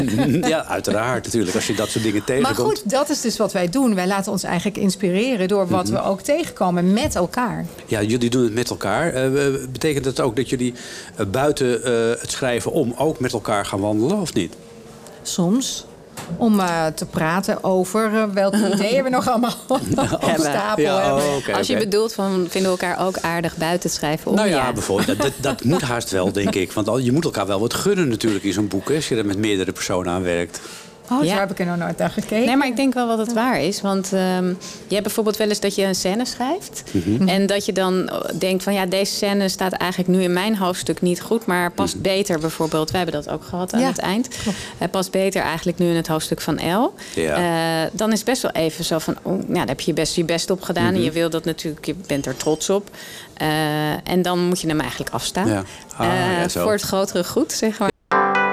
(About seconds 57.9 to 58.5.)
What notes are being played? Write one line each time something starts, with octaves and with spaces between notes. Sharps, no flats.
G2 D3 G3 C4
B4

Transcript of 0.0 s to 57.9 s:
ja, uiteraard natuurlijk. Als je dat soort dingen maar tegenkomt. goed, dat is dus wat wij doen. Wij laten ons eigenlijk inspireren... door wat Mhm. we ook tegenkomen met elkaar. Ja, jullie doen het met elkaar. Eh, betekent dat ook dat jullie eh, buiten eh, het schrijven om ook met elkaar gaan wandelen, of niet? Soms. Om eh, te praten over eh, welke ideeën we nog allemaal op stapel Ja, hebben. oh, Als je bedoelt van vinden we elkaar ook aardig buiten te schrijven om Nou ja, ja. bijvoorbeeld. Dat, dat, moet haast wel, denk ik. Want al- je moet elkaar wel wat gunnen natuurlijk in zo'n boek. Hè, als je er met meerdere personen aan werkt. Oh, Ja. daar heb ik er nog nooit naar gekeken. Nee, maar ik denk wel dat het waar is. Want ehm, je hebt bijvoorbeeld wel eens dat je een scène schrijft. Mhm. En dat je dan denkt van ja, deze scène staat eigenlijk nu in mijn hoofdstuk niet goed. Maar past Mhm. beter bijvoorbeeld. Wij hebben dat ook gehad aan Ja, het eind. Het past beter eigenlijk nu in het hoofdstuk van El. Ja. Eh, dan is het best wel even zo van, oh, nou, daar heb je best je best op gedaan. Mhm. En je wil dat natuurlijk, je bent er trots op. Eh, en dan moet je hem eigenlijk afstaan. Ja. Ah, Eh, ja, voor het grotere goed, zeg maar.